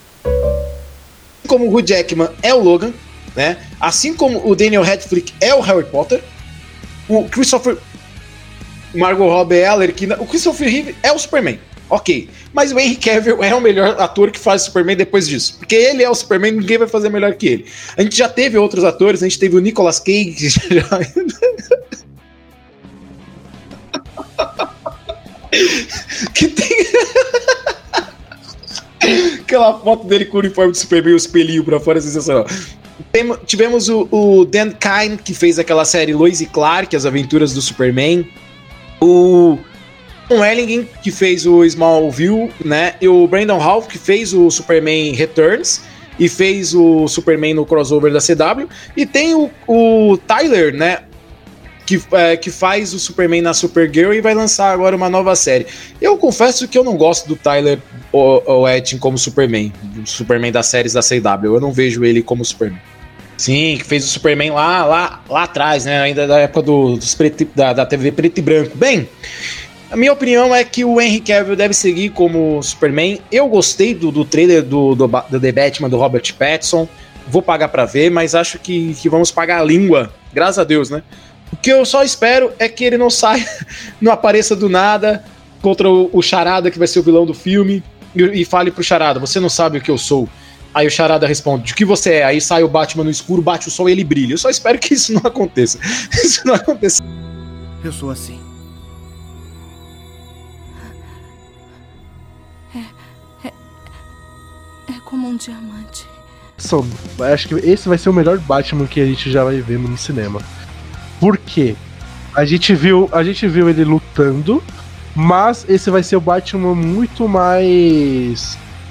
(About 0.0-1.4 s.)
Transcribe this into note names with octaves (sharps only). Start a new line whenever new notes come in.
C#2 B4 C#5
C#2 C5 D5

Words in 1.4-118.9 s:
como o Hugh Jackman é o Logan, né? Assim como o Daniel Radcliffe é o Harry Potter. O Christopher. Margot Robbie é a Alerquina. O Christopher Reeve é o Superman. Ok. Mas o Henry Cavill é o melhor ator que faz Superman depois disso. Porque ele é o Superman, ninguém vai fazer melhor que ele. A gente já teve outros atores, a gente teve o Nicolas Cage. Já... que tem. Aquela foto dele com o uniforme de Superman e o espelhinho pra fora é sensacional. Tem, tivemos o, o, Dan Kine, que fez aquela série Lois e Clark, As Aventuras do Superman. O Tom Ellington, que fez o Smallville, né? E o Brandon Ralph, que fez o Superman Returns e fez o Superman no crossover da CW. E tem o, o Tyler, né? Que, é, que faz o Superman na Supergirl e vai lançar agora uma nova série. Eu confesso que eu não gosto do Tyler Oetin como Superman, Superman das séries da CW. Eu não vejo ele como Superman. Sim, que fez o Superman lá, lá, lá atrás, né? Ainda da época do, dos preto, da, da TV preto e branco. Bem, a minha opinião é que o Henry Cavill deve seguir como Superman. Eu gostei do, do trailer do, do, do The Batman do Robert Pattinson. Vou pagar para ver, mas acho que, que vamos pagar a língua. Graças a Deus, né? O que eu só espero é que ele não saia, não apareça do nada contra o, o Charada, que vai ser o vilão do filme, e, e, fale pro Charada: Você não sabe o que eu sou. Aí o Charada responde: De que você é? Aí sai o Batman no escuro, bate o sol e ele brilha. Eu só espero que isso não aconteça. Isso não aconteça. Eu sou assim. É, é, é como um diamante. Só, acho que esse vai ser o melhor Batman que a gente já vai ver no cinema. Por quê? A gente viu, a gente viu ele lutando, mas esse vai ser o Batman muito mais